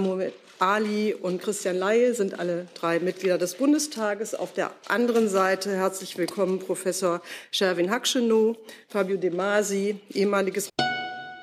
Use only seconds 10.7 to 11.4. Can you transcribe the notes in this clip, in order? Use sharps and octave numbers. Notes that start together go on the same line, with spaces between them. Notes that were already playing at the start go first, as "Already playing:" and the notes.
F#5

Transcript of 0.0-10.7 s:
Mohamed Ali und Christian Laie sind alle drei Mitglieder des Bundestages. Auf der anderen Seite herzlich willkommen Professor Sherwin Hakschenow, Fabio De Masi, ehemaliges